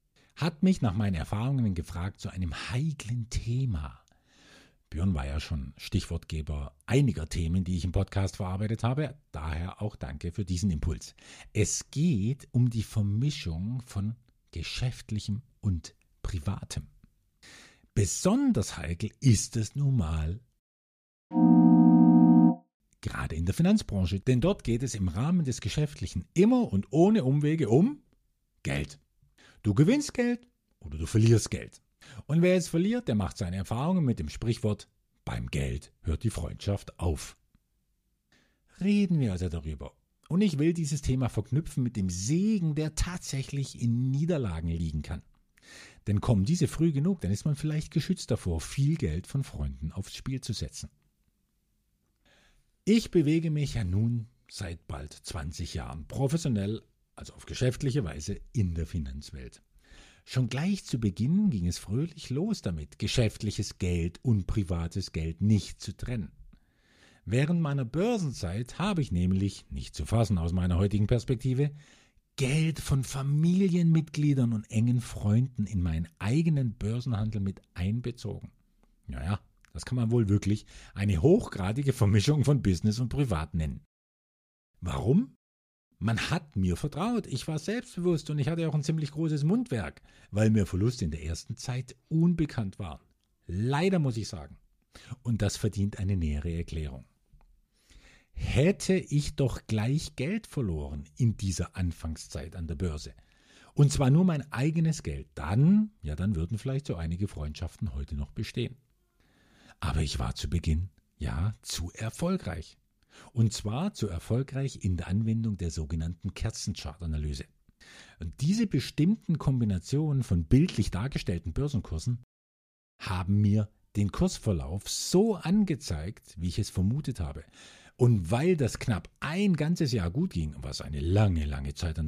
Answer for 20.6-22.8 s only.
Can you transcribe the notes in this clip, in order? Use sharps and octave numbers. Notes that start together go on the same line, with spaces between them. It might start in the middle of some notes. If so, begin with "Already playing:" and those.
F3 A#3 B3 D#4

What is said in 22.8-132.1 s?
gerade in der Finanzbranche, denn dort geht es im Rahmen des Geschäftlichen immer und ohne Umwege um Geld. Du gewinnst Geld oder du verlierst Geld. Und wer jetzt verliert, der macht seine Erfahrungen mit dem Sprichwort beim Geld hört die Freundschaft auf. Reden wir also darüber. Und ich will dieses Thema verknüpfen mit dem Segen, der tatsächlich in Niederlagen liegen kann. Denn kommen diese früh genug, dann ist man vielleicht geschützt davor, viel Geld von Freunden aufs Spiel zu setzen. Ich bewege mich ja nun seit bald 20 Jahren professionell also auf geschäftliche Weise in der Finanzwelt. Schon gleich zu Beginn ging es fröhlich los damit, geschäftliches Geld und privates Geld nicht zu trennen. Während meiner Börsenzeit habe ich nämlich, nicht zu fassen aus meiner heutigen Perspektive, Geld von Familienmitgliedern und engen Freunden in meinen eigenen Börsenhandel mit einbezogen. Naja, das kann man wohl wirklich eine hochgradige Vermischung von Business und Privat nennen. Warum? Man hat mir vertraut, ich war selbstbewusst und ich hatte auch ein ziemlich großes Mundwerk, weil mir Verluste in der ersten Zeit unbekannt waren. Leider muss ich sagen. Und das verdient eine nähere Erklärung. Hätte ich doch gleich Geld verloren in dieser Anfangszeit an der Börse. Und zwar nur mein eigenes Geld, dann, ja, dann würden vielleicht so einige Freundschaften heute noch bestehen. Aber ich war zu Beginn, ja, zu erfolgreich. Und zwar zu erfolgreich in der Anwendung der sogenannten Kerzenchart-Analyse. Und diese bestimmten Kombinationen von bildlich dargestellten Börsenkursen haben mir den Kursverlauf so angezeigt, wie ich es vermutet habe. Und weil das knapp ein ganzes Jahr gut ging, was eine lange, lange Zeit an